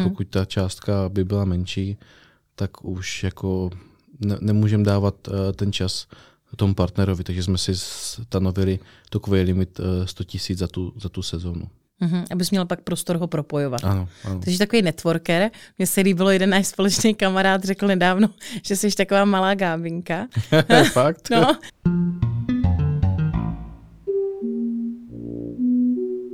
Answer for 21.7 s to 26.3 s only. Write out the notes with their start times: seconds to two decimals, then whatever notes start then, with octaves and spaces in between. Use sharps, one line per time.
21.86 F3
22.22 A#2
22.49 B3
22.63 F2
22.79 D3
23.02 F#2
23.18 D#3
23.33 A1
24.08 G4
24.42 A#3
25.09 A#1
25.58 B3
25.97 F#4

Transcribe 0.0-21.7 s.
mm-hmm. pokud ta částka by byla menší, tak už jako ne, nemůžeme dávat uh, ten čas tomu partnerovi, takže jsme si stanovili takový limit uh, 100 tisíc za tu, za tu sezónu. Mm-hmm, abys měl pak prostor ho propojovat. Ano, ano. Takže takový networker. Mně se líbilo, jeden náš společný kamarád řekl nedávno, že jsi taková malá gábinka. Fakt? no,